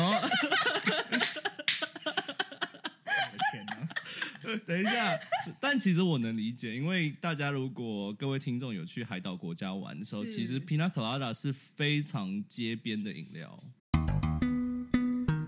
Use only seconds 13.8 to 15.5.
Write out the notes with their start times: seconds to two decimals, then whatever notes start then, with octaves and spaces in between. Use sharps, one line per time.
13.94 D#2
14.08 G1
14.23 D#2
14.42 B3
14.94 B3
15.28 D#3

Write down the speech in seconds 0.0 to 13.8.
我的天哪！等一下，但其实我能理解，因为大家如果各位听众有去海岛国家玩的时候，其实 Pina Colada 是非常街边的饮料，